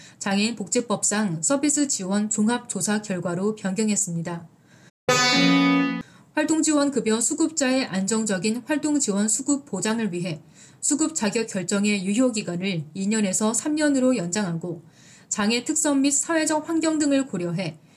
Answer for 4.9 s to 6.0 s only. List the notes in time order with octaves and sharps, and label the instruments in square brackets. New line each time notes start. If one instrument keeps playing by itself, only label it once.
[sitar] B3
[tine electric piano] F3 A#3 C#4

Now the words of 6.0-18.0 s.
활동지원급여 수급자의 안정적인 활동지원 수급 보장을 위해 수급 자격 결정의 유효기간을 2년에서 3년으로 연장하고 장애 특성 및 사회적 환경 등을 고려해